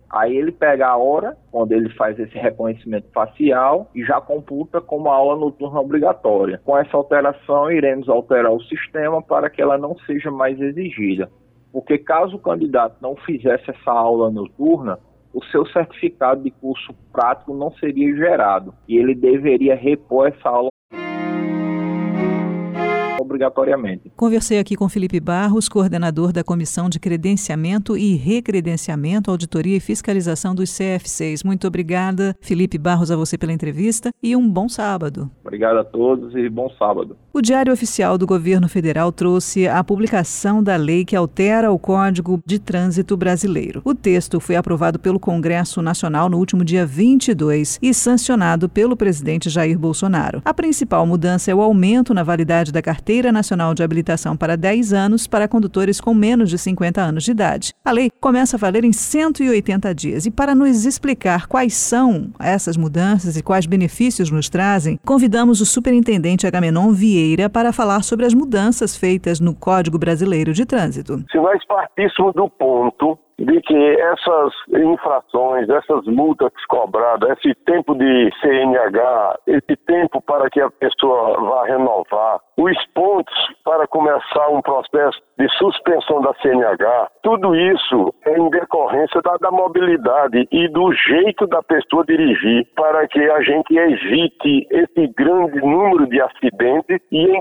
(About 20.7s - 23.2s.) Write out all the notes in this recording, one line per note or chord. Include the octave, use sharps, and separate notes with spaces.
F3 G#3 D#4 F4
D#4 F#4
F4 G#4